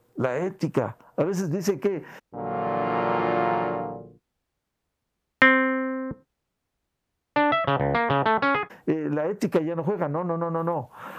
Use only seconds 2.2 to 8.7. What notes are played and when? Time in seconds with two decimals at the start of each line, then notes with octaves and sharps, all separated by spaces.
2.34 A#1 A#2 D3 E3 F#3 F4
5.42 C4
7.36 D4
7.52 E5
7.67 C#3
7.80 C#2
7.95 A#3
8.10 C#3
8.26 A3
8.42 C#4
8.55 G#4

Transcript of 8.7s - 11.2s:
eh, la ética ya no juega. No, no, no, no, no.